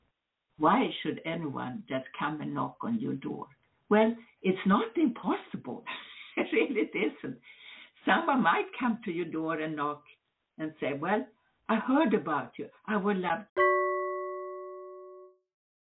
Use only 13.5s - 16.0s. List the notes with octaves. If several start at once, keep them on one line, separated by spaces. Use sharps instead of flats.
F#4 D5 C#6 B6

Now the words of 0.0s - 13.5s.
Why should anyone just come and knock on your door? Well, it's not impossible. it really isn't. Someone might come to your door and knock and say, well, I heard about you. I would love